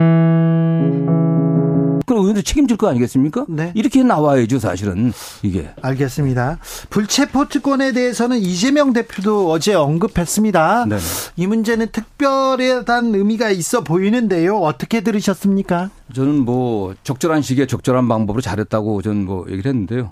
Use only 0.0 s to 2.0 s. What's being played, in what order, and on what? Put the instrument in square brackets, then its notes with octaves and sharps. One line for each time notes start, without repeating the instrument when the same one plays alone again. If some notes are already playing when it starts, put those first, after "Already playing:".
Already playing: [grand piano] E3
C#3
E3
C#3
C#3
C#3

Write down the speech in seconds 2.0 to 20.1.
그럼 의원들 책임질 거 아니겠습니까? 네. 이렇게 나와야죠, 사실은 이게. 알겠습니다. 불체포 특권에 대해서는 이재명 대표도 어제 언급했습니다. 네네. 이 문제는 특별한 의미가 있어 보이는데요. 어떻게 들으셨습니까? 저는 뭐 적절한 시기에 적절한 방법으로 잘했다고 저는 뭐 얘기를 했는데요.